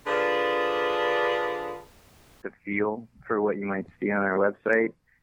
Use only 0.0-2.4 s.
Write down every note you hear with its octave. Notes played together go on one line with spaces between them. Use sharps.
D3 F3 D4 G#4 B4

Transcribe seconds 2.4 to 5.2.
the feel for what you might see on our website,